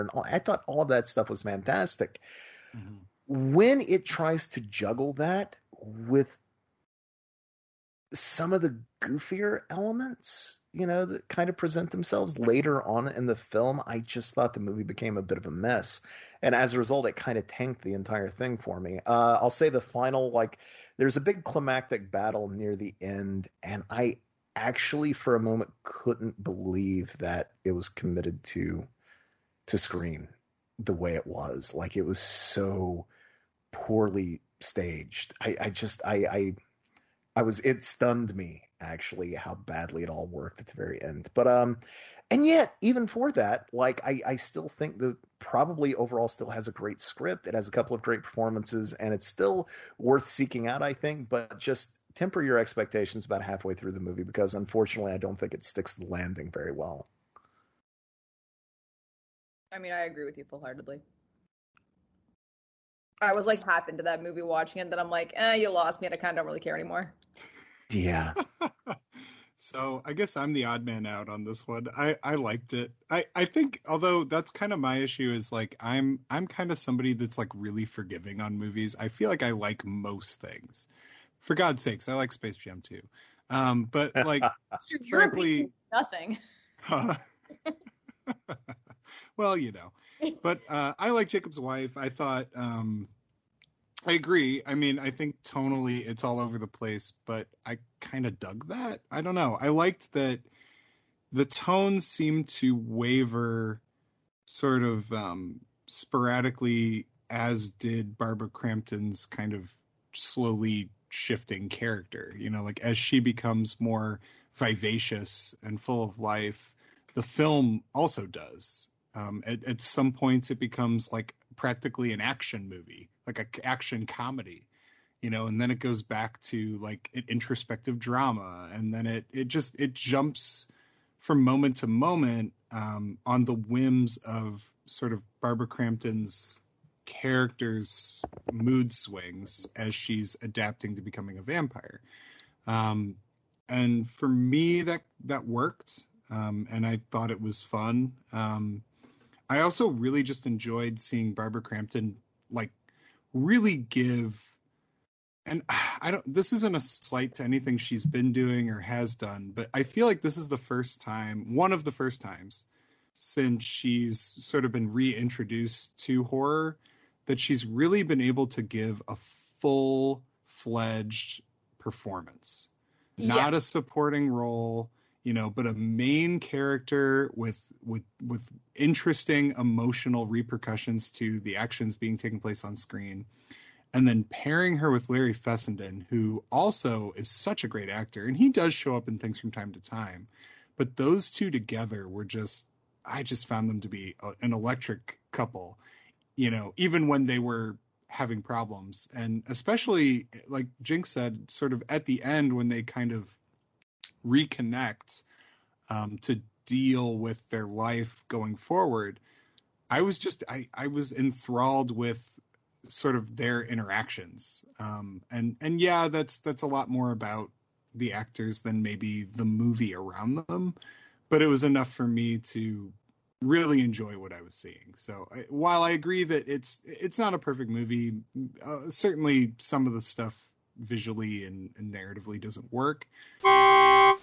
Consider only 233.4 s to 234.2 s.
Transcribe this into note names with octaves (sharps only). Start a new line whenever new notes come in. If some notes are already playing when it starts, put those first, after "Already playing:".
G4 C6 C#6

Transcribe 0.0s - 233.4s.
And all, I thought all of that stuff was fantastic. Mm-hmm. When it tries to juggle that with some of the goofier elements, you know, that kind of present themselves later on in the film, I just thought the movie became a bit of a mess. And as a result, it kind of tanked the entire thing for me. Uh, I'll say the final, like, there's a big climactic battle near the end, and I actually, for a moment, couldn't believe that it was committed to to screen the way it was. Like, it was so poorly staged. I, I just, I, I I was it stunned me actually how badly it all worked at the very end. But um and yet even for that, like I I still think the probably overall still has a great script. It has a couple of great performances and it's still worth seeking out, I think, but just temper your expectations about halfway through the movie because unfortunately I don't think it sticks the landing very well. I mean, I agree with you full heartedly. I was like half into that movie watching it, then I'm like, eh, you lost me, and I kind of don't really care anymore. Yeah. so I guess I'm the odd man out on this one. I I liked it. I I think although that's kind of my issue is like I'm I'm kind of somebody that's like really forgiving on movies. I feel like I like most things. For God's sakes, I like Space Jam too. Um, but like frankly, nothing. Huh? well, you know. But uh, I like Jacob's wife. I thought um, I agree. I mean, I think tonally it's all over the place, but I kind of dug that. I don't know. I liked that the tone seemed to waver sort of um, sporadically, as did Barbara Crampton's kind of slowly shifting character. You know, like as she becomes more vivacious and full of life, the film also does. Um, at, at some points, it becomes like practically an action movie, like an action comedy, you know, and then it goes back to like an introspective drama, and then it it just it jumps from moment to moment um, on the whims of sort of Barbara Crampton's character's mood swings as she's adapting to becoming a vampire. Um, and for me, that that worked, um, and I thought it was fun. Um, I also really just enjoyed seeing Barbara Crampton like really give and I don't this isn't a slight to anything she's been doing or has done, but I feel like this is the first time, one of the first times since she's sort of been reintroduced to horror that she's really been able to give a full fledged performance. Yeah. Not a supporting role, you know, but a main character with with with interesting emotional repercussions to the actions being taken place on screen. And then pairing her with Larry Fessenden, who also is such a great actor, and he does show up in things from time to time. But those two together were just, I just found them to be a, an electric couple, you know, even when they were having problems. And especially, like Jinx said, sort of at the end when they kind of reconnect um, to deal with their life going forward i was just i i was enthralled with sort of their interactions. Um, and and yeah that's that's a lot more about the actors than maybe the movie around them but it was enough for me to really enjoy what i was seeing. So I, while i agree that it's it's not a perfect movie uh, certainly some of the stuff visually and, and narratively doesn't work